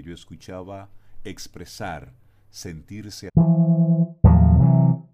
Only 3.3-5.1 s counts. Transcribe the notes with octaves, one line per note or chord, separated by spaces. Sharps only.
E3 F3
D#2 A2 F3 F#3
C3 E3 F#3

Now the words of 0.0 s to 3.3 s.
yo escuchaba expresar sentirse